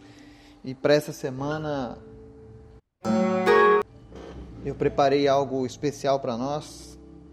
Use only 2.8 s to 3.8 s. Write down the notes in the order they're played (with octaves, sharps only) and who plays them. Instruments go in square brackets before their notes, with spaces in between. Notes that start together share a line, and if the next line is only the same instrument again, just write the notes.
[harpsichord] A2 [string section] F#3
[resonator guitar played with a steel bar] F#4 G#4 A#4